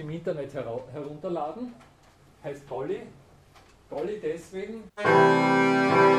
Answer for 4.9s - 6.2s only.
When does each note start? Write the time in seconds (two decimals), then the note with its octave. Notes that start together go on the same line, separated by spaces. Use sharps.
4.98 G#3
5.04 C3 E3 G3 A3 C4
5.88 C3 E3 A3 C4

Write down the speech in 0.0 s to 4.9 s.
im Internet herunterladen. Heißt Golly. Golly deswegen,